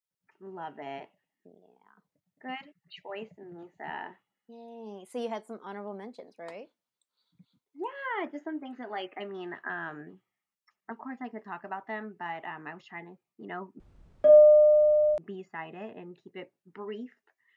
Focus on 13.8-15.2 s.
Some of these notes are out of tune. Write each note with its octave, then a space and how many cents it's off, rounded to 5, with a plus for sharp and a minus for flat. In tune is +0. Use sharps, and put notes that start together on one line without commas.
D5 +45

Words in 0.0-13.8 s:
Love it. Yeah. Good choice, Lisa. Yay. So you had some honorable mentions, right? Yeah, just some things that like I mean, um of course I could talk about them, but um I was trying to, you know,